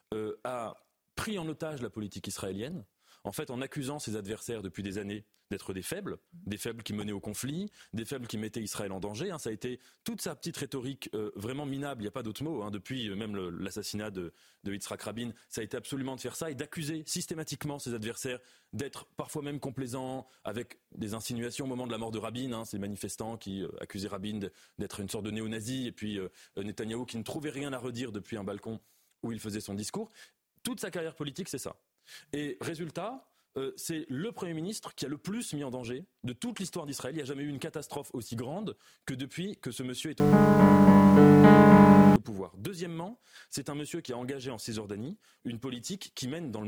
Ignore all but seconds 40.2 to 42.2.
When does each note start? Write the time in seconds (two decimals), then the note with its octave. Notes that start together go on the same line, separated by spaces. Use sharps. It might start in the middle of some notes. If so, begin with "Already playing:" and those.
Already playing: G2 D3
40.32 G#3
40.59 G2
40.87 G2
41.16 D3
41.44 G#3
41.71 G2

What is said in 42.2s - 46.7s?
au pouvoir. Deuxièmement, c'est un monsieur qui a engagé en Cisjordanie une politique qui mène dans le